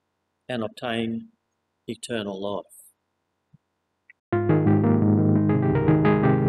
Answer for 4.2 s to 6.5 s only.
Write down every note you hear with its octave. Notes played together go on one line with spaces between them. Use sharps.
G#2 F4
D#3 G#4
G#2 G4
A#3
G#2
D#3
G#3 D#4
C3 G#4
G4
C#2 A#4
D#3 G#4
G#3 G#4
C3 G4